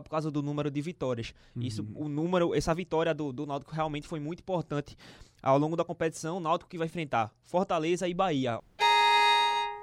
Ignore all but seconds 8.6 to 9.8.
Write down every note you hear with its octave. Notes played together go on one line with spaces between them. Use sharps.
G#4 A#5